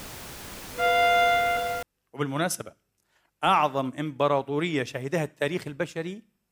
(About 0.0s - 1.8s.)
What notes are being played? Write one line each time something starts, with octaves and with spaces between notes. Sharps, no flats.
B4 F5